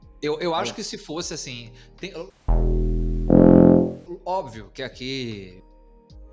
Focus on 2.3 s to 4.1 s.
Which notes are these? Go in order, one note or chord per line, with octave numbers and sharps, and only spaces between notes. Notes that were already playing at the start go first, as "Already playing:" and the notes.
E1
F1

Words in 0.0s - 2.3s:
Eu, eu acho É. que se fosse assim. tem-